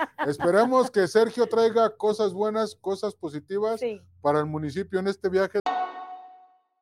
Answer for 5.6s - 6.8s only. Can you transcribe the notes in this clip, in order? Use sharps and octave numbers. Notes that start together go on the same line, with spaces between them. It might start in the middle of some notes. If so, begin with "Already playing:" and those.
F#4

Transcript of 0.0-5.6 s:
Esperemos que Sergio traiga cosas buenas, cosas positivas Sí, para el municipio en este viaje